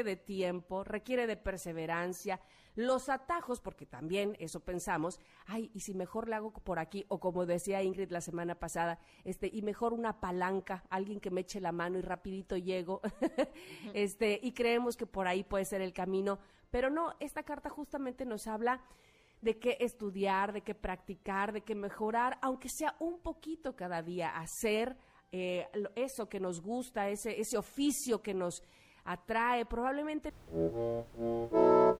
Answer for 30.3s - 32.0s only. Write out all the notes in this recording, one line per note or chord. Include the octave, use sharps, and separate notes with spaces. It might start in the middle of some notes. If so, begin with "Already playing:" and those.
E2
A#2
A#2
B2 F#3 E4 A4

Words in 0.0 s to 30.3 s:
de tiempo, requiere de perseverancia. Los atajos, porque también eso pensamos, ay, y si mejor le hago por aquí, o como decía Ingrid la semana pasada, este, y mejor una palanca, alguien que me eche la mano y rapidito llego, este, y creemos que por ahí puede ser el camino, pero no, esta carta justamente nos habla de qué estudiar, de qué practicar, de qué mejorar, aunque sea un poquito cada día, hacer eh, eso que nos gusta, ese, ese oficio que nos atrae. Probablemente